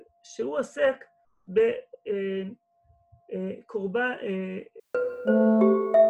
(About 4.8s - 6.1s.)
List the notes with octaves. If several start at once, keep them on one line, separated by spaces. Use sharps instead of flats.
B4
A3 C5
G4
E5